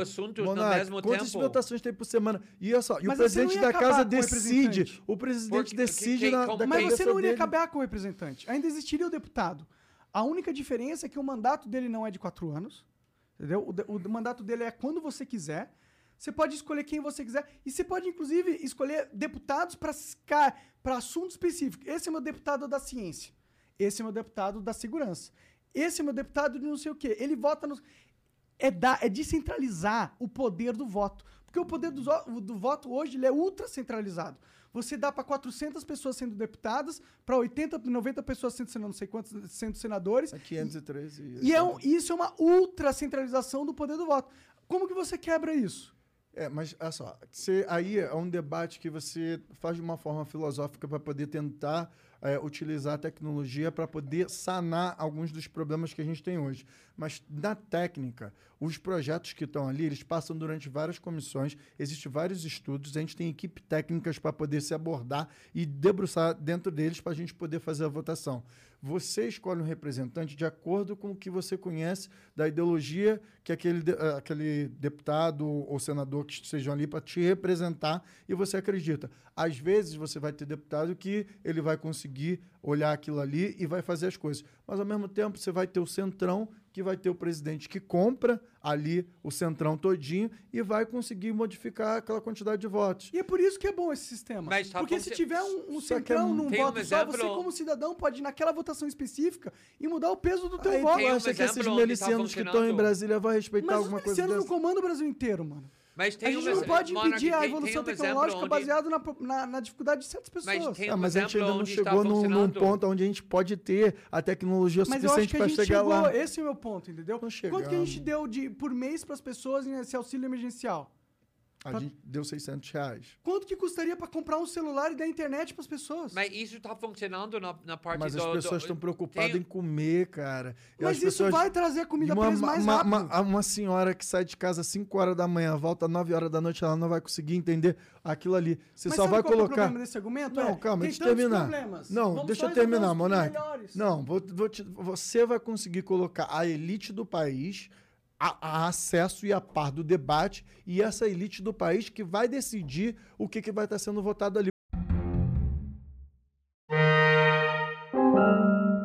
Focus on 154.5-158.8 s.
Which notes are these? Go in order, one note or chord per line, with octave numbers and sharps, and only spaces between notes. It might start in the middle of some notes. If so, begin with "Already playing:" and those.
F3
F2
B2
C#2
D#3 A#4 D#5
C4 G4 C5 G#5
G3 A3 D#5 E6 F6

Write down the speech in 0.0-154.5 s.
assuntos Monarca, no mesmo quantas tempo. votações tem por semana? E olha só, e o Mas presidente da casa o decide. O presidente Porque- decide quem- na, como- da Mas você não iria dele. acabar com o representante. Ainda existiria o deputado. A única diferença é que o mandato dele não é de quatro anos. Entendeu? O, de- o mandato dele é quando você quiser. Você pode escolher quem você quiser. E você pode, inclusive, escolher deputados para assunto específico. Esse é meu deputado da ciência. Esse é meu deputado da segurança. Esse é meu deputado de não sei o quê. Ele vota nos. É, dar, é descentralizar o poder do voto. Porque o poder do, do voto hoje ele é ultra centralizado. Você dá para 400 pessoas sendo deputadas, para 80, 90 pessoas sendo, não sei quantos, sendo senadores. É 513. E é um- isso é uma ultra centralização do poder do voto. Como que você quebra isso? É, mas olha só, você, aí é um debate que você faz de uma forma filosófica para poder tentar é, utilizar a tecnologia para poder sanar alguns dos problemas que a gente tem hoje. Mas na técnica, os projetos que estão ali, eles passam durante várias comissões, existem vários estudos, a gente tem equipe técnicas para poder se abordar e debruçar dentro deles para a gente poder fazer a votação. Você escolhe um representante de acordo com o que você conhece da ideologia que aquele, eh, aquele deputado ou senador que estejam ali para te representar e você acredita. Às vezes você vai ter deputado que ele vai conseguir olhar aquilo ali e vai fazer as coisas. Mas ao mesmo tempo você vai ter o centrão que vai ter o presidente que compra ali o centrão todinho e vai conseguir modificar aquela quantidade de votos. E é por isso que é bom esse sistema. Mas Porque se tiver um, um Só é centrão mu- num Tem um voto só, exemplo- você como cidadão pode ir naquela votação específica e mudar o peso do teu Aí voto. Tem um acha que esses tá milicianos que estão em. Brasília vão respeitar Mas os alguma coisa milicianos dessa? não comandam o Brasil inteiro, mano. Mas A tem gente um não pode impedir a evolução tem tecnológica onde- baseada na, na, na dificuldade de certas pessoas. Mas tem Ah, um mas a gente ainda não chegou num, num ponto onde a gente pode ter a tecnologia Mas suficiente a para gente chegar chegou, lá. esse é o meu ponto, entendeu? Quanto que a gente deu de, por mês para as pessoas nesse auxílio emergencial? A gente deu 600 reais. Quanto que custaria para comprar um celular e dar internet para as pessoas? Mas isso está funcionando na, na parte Mas do... as pessoas do- estão preocupadas tem- em comer, cara. E Mas as isso pessoas- vai trazer a comida para eles mais uma, rápido. uma- uma senhora que sai de casa às 5 horas da manhã, volta às 9 horas da noite, ela não vai conseguir entender aquilo ali. Você Mas só sabe vai é o colocar. problema desse argumento? Não, É, calma, tem deixa eu terminar. problemas. Não, Vamos deixa eu terminar, Monark. melhores. Não, vou, vou te- você vai conseguir colocar a elite do país a, a acesso e a par do debate e essa elite do país que vai decidir o que, que vai estar sendo votado ali.